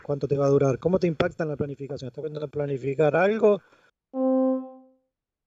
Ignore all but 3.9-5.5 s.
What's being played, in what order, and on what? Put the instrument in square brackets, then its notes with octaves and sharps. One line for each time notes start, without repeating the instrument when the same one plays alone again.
[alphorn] C4